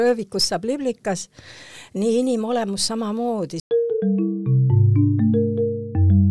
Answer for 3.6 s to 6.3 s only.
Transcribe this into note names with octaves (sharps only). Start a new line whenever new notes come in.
A#4
A4
G3
E4
C3
G#2
D4
A3
A#4
A#4
F#2
G3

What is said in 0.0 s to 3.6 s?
röövikus saab liblikas, nii inimolemus samamoodi